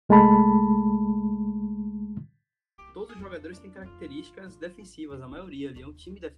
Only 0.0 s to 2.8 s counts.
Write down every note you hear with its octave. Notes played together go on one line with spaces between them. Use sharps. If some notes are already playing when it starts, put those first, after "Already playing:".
C2 G#3 A3 A5 B5